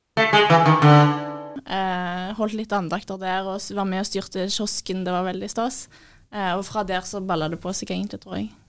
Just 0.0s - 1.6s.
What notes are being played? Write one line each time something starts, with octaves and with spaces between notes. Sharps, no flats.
A3
G#3
E3
D#3
D3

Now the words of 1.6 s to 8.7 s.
Eh, holdt litt andakter der og var med og styrte kiosken, det var veldig stas. Eh, og fra der så balla det på seg egentlig, tror jeg.